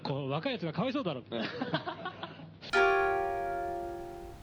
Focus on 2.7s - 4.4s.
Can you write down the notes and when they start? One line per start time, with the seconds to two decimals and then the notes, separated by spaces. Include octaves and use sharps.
2.73 F4 G4 A#4 C#5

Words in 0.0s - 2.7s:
こう、若い奴がかわいそうだろ、みたいな。